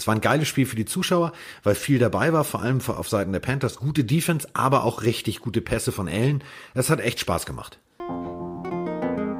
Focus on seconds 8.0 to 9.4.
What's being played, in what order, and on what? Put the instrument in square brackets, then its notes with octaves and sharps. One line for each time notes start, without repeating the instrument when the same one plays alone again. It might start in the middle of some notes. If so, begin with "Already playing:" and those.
Already playing: [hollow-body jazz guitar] F4
[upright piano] F2
F2
F3
F3
[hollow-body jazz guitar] F#4
[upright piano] F3 [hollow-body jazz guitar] F4
[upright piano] A#3 [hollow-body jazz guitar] D#4
[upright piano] F2 [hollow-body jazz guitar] B3
[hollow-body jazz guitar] G#3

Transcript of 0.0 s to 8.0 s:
Es war ein geiles Spiel für die Zuschauer, weil viel dabei war, vor allem auf Seiten der Panthers. Gute Defense, aber auch richtig gute Pässe von Allen. Das hat echt Spaß gemacht.